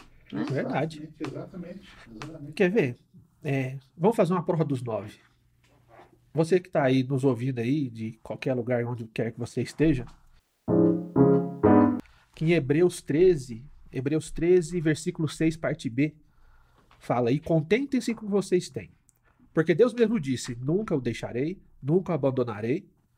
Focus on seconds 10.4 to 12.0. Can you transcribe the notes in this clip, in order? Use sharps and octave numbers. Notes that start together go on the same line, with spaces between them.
A2 F3 G#3 D4
C#3 F3 G#3 C#4
G#2 G#3 B3 D4